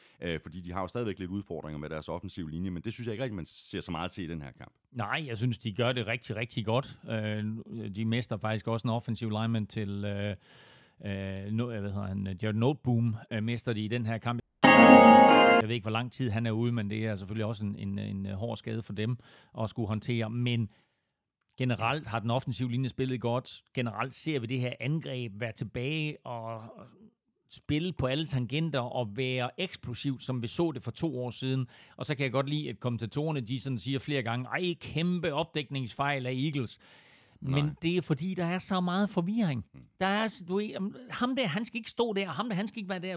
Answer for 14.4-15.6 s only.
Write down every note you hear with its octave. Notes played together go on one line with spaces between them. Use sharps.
G#3 C4 D#4 G#4 C#5
A#3
C4
A#3 F4 C5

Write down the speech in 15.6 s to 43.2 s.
Jeg ved ikke, hvor lang tid han er ude, men det er selvfølgelig også en, en, en øh, hård skade for dem at skulle håndtere. Men generelt har den offensive linje spillet godt. Generelt ser vi det her angreb være tilbage og spille på alle tangenter og være eksplosivt, som vi så det for to år siden. Og så kan jeg godt lide, at kommentatorerne de sådan siger flere gange, ej, kæmpe opdækningsfejl af Eagles. Men Nej. det er fordi, der er så meget forvirring. Der er, du, ham der, han skal ikke stå der, og ham der, han skal ikke være der.